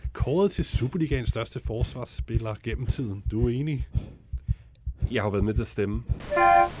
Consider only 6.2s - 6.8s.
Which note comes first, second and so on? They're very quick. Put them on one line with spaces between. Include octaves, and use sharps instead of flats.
D5 F4 G5